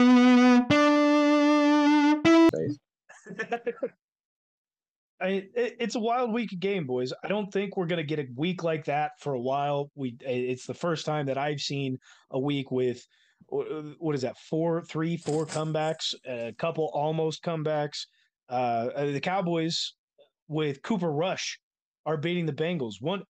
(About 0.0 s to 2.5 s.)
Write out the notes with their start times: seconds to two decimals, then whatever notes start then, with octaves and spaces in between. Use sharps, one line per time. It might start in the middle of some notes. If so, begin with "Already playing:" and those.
Already playing: B3
0.70 D4
2.25 E4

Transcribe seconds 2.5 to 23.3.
face. I, it, it's a wild week of game, boys. I don't think we're going to get a week like that for a while. We it's the first time that I've seen a week with what is that four, three, four comebacks, a couple almost comebacks. Uh, the Cowboys with Cooper Rush are beating the Bengals. One